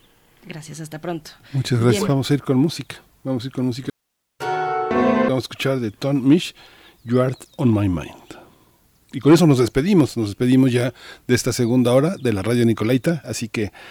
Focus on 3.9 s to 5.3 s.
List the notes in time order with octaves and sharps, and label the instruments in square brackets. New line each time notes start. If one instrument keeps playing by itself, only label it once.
[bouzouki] D#3 F#4 A4
[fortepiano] A3 [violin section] B3 C5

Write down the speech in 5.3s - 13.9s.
Vamos a escuchar de Tom Mish, You Are on My Mind. Y con eso nos despedimos, nos despedimos ya de esta segunda hora de la radio Nicolaita, así que